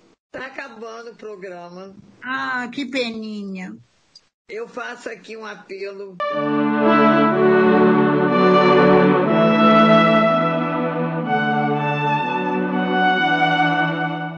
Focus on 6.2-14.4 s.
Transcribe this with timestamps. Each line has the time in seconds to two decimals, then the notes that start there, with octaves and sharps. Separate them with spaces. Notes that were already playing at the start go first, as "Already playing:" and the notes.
Already playing: D5
6.34 D3 A3 D4
6.83 E4
7.32 D3 F#3 A3 D4 F#4
8.30 D3 F#3 B3 D4 D5
9.29 E3 A3 D4 E5
10.27 E3 B3 D4
11.25 D3 A3 D4 F#5
11.75 A5
12.24 F#3 B3 D4
12.73 F#5
13.22 E3 D4